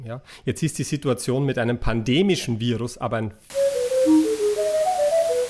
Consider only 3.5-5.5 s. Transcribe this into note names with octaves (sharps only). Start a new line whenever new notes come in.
C#5
B4
C5
D#4
A4
G#4
D#5
D#5
F#5
D5
E5
B4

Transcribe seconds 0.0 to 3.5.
Ja. Jetzt ist die Situation mit einem pandemischen Virus aber ein